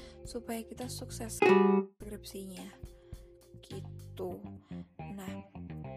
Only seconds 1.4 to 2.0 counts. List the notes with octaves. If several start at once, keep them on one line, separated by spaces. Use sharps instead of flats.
G3 F#4 G#4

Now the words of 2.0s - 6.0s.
skripsinya. Gitu. Nah